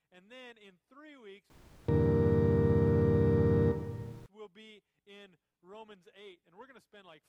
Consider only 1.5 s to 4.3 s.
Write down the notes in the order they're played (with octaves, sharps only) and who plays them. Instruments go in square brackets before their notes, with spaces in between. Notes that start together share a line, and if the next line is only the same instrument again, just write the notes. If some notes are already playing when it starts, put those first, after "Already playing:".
[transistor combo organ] E2 G2 A#2 D3 A#4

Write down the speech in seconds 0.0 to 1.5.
And then in three weeks,